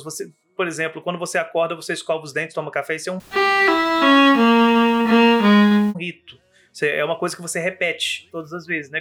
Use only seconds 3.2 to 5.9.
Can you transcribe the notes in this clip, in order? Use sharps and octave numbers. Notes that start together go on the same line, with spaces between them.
G4
E4
C#4
A#3
A#3
G#3